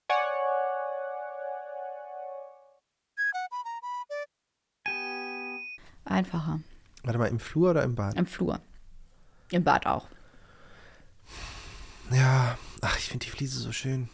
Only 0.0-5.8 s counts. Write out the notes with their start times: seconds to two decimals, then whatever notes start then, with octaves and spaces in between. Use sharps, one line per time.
0.10 C#5 D5 F#5 G#5
3.18 G#6
3.34 F#5
3.51 B5
3.65 A#5
3.82 B5
4.10 D5
4.86 B3 G4 G#5 D#7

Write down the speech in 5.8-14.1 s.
einfacher. Warte mal, im Flur oder im Bad? Im Flur. Im Bad auch. Ja, ach, ich finde die Fliese so schön.